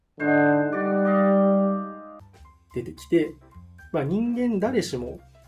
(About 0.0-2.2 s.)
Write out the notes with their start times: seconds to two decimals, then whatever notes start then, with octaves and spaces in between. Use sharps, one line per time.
0.19 G#2 D3 F#4 C5
0.73 G3 F#4 D5
1.05 D5 D#5 F5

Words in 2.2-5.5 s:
出てきて、まあ、人間誰しも